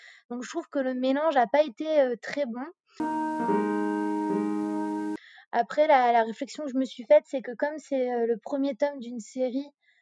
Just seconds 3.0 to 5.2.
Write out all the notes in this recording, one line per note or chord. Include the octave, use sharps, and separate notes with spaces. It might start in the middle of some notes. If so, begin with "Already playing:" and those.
Already playing: A#3 D#4
A#3
G#3 D#4
G#3